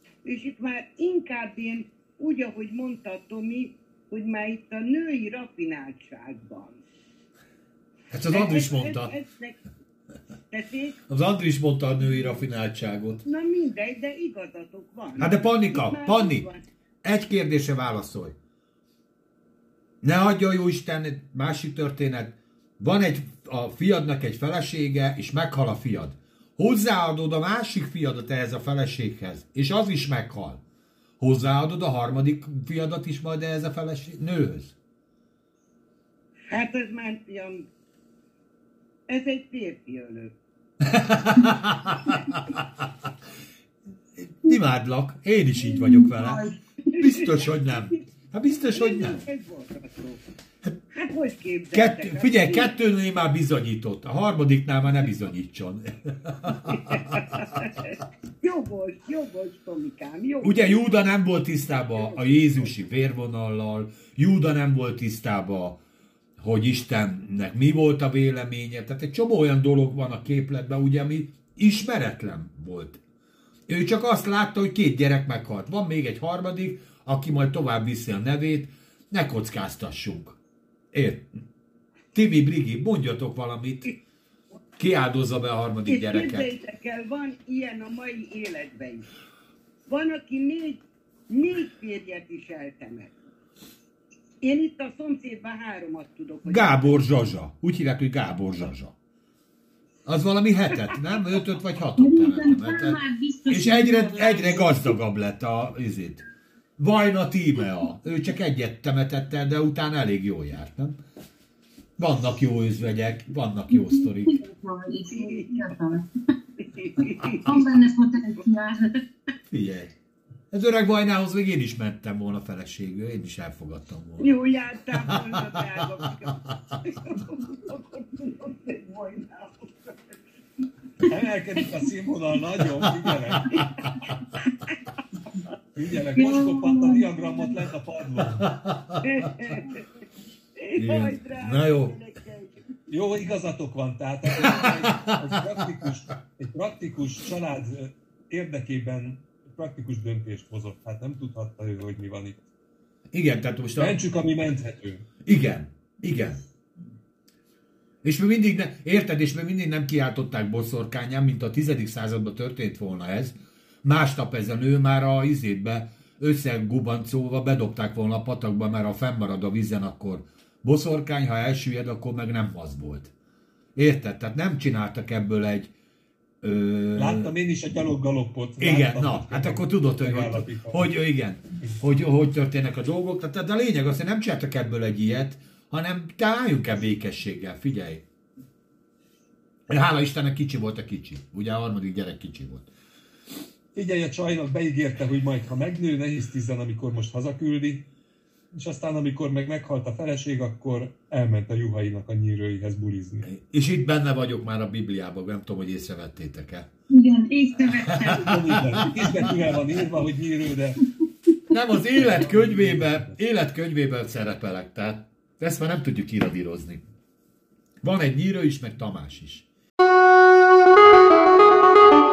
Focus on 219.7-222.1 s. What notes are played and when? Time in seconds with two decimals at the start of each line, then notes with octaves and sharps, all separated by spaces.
219.79 F#4
220.66 F#4
220.76 G#4
220.93 F#4
221.10 E4
221.26 F#4
221.39 G#4
221.51 F#4
221.63 F#4
221.75 G#4
221.91 D4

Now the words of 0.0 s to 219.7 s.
És itt már inkább én, úgy, ahogy mondta Tomi, hogy már itt a női rafináltságban. Hát az Andris mondta. Ez, ez, ez, tessék? Az Andris mondta a női rafináltságot. Na mindegy, de igazatok van. Hát de Pannika, Panni, egy kérdése válaszolj. Ne adja a jó Isten, másik történet. Van egy, a fiadnak egy felesége, és meghal a fiad. Hozzáadod a másik fiadat ehhez a feleséghez, és az is meghal. Hozzáadod a harmadik fiadat is majd ehhez a feleség, nőhöz. Hát ez már fiam, ez egy férfi ölő. Imádlak, én is így vagyok vele. Biztos, hogy nem. Hát biztos, hogy nem. Hát hogy képzeltek? Kettő, figyelj, kettőnél már bizonyított, a harmadiknál már ne bizonyítson. Jogos, jogos, Tomikám, jogos. Ugye Júda nem volt tisztában a Jézusi vérvonallal, Júda nem volt tisztában, hogy Istennek mi volt a véleménye, tehát egy csomó olyan dolog van a képletben, ugye, ami ismeretlen volt. Ő csak azt látta, hogy két gyerek meghalt. Van még egy harmadik, aki majd tovább viszi a nevét, ne kockáztassunk. Ért? Tibi, Brigi, mondjatok valamit. Ki áldozza be a harmadik gyereket? képzeljétek el, van ilyen a mai életben is. Van, aki négy, négy férjet is eltemet. Én itt a szomszédban háromat tudok. hogy- Gábor Zsazsa. Úgy hívják, hogy Gábor Zsazsa. Az valami hetet, nem? Ötöt vagy hatot biztos, És egyre, egyre gazdagabb lett a izét. Vajna Tímea. Ő csak egyet temetett el, de utána elég jól járt, nem? Vannak jó özvegyek, vannak jó sztorik. Van benne potenciál. Figyelj. Ez öreg Vajnához még én is mentem volna feleségül, én is elfogadtam volna. Jó jártál volna, drága. Emelkedik a színvonal nagyon, figyelek. Figyelek, most koppant a diagramot lent a padlón. Jaj, Na jó. Jó, igazatok van, tehát egy, egy, praktikus, egy praktikus család érdekében praktikus döntést hozott. Hát nem tudhatta ő, hogy mi van itt. Igen, tehát most a... Mentsük, ami menthető. Igen, igen. És mi mindig, ne, érted, és mi mindig nem kiáltották boszorkányán, mint a 10. században történt volna ez. Másnap ez a nő már a izétbe összegubancolva bedobták volna a patakba, mert ha fennmarad a vízen, akkor boszorkány, ha elsüllyed, akkor meg nem az volt. Érted? Tehát nem csináltak ebből egy... Ö, Láttam én is a gyaloggaloppot. igen, na, hát akkor tudod, hogy, hogy, hogy igen, hogy, hogy történnek a dolgok. Tehát, a lényeg az, hogy nem csináltak ebből egy ilyet, hanem te álljunk el békességgel, figyelj. Hála Istennek kicsi volt a kicsi. Ugye a harmadik gyerek kicsi volt. Figyelj, a csajnak beígérte, hogy majd ha megnő, ne hisztizzen, amikor most hazaküldi. És aztán, amikor meg meghalt a feleség, akkor elment a juhainak a nyírőihez bulizni. És itt benne vagyok már a Bibliában, nem tudom, hogy észrevettétek-e. Igen, észrevettem. Minden Kézbetűvel van írva, hogy nyírő, de Nem, az életkönyvébe, életkönyvébe szerepelek, tehát ezt már nem tudjuk iradírozni. Van egy nyírő is, meg Tamás is.